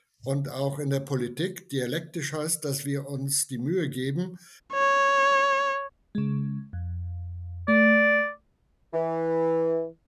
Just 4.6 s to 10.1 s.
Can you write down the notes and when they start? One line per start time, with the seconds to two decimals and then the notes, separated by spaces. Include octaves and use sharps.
4.74 C#5
6.15 C#3 G#3
6.73 F2
7.68 A3 D5
8.94 E3